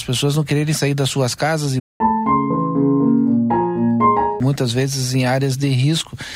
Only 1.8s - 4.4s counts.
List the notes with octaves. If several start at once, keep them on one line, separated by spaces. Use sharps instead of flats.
A3 A5 B5
C#3 A#5 C6
E3
C#3
A#3
A#2
F3 G#5 A#5
A#2
G#3 A#5 C6
G#5 A#5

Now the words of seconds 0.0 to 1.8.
pessoas não quererem sair das suas casas e